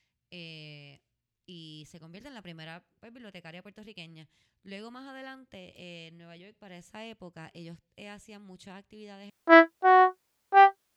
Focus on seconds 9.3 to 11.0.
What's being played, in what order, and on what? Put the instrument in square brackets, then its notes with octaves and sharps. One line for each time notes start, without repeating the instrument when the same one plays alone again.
[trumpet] E4
F#4
G4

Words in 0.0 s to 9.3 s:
Eh, y se convierte en la primera pues, bibliotecaria puertorriqueña. Luego, más adelante, eh, en Nueva York, para esa época, ellos eh, hacían muchas actividades